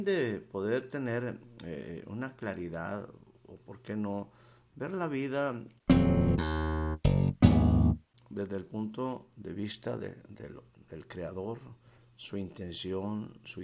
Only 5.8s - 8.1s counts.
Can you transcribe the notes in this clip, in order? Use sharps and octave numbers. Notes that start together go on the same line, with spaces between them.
D#1 F2 F#3 C4
D#2
F#1
A#1 D#2 G#2 B3